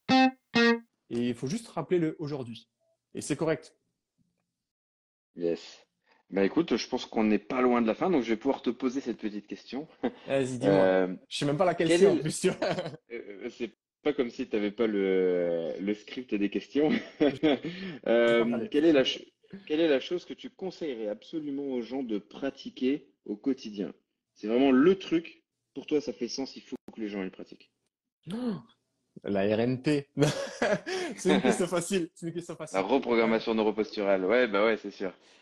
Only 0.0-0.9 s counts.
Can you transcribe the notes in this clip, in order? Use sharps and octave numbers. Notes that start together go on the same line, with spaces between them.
C4
A#3